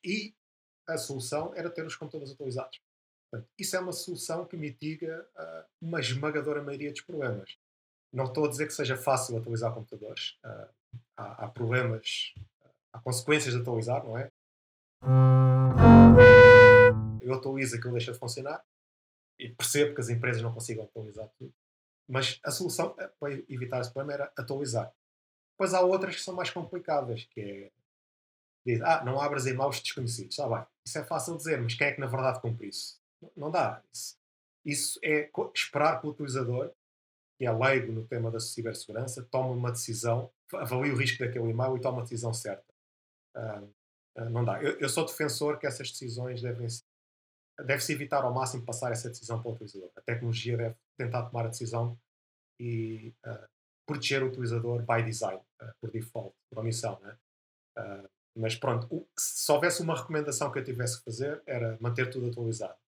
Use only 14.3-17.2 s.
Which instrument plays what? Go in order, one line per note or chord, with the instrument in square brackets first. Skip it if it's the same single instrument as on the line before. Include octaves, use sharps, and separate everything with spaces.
[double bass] C3
F#1 A#3
[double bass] A2 [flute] B4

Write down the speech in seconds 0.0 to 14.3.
E a solução era ter os computadores atualizados. Portanto, isso é uma solução que mitiga uh, uma esmagadora maioria dos problemas. Não estou a dizer que seja fácil atualizar computadores. Há, há, problemas, há consequências de atualizar, não é?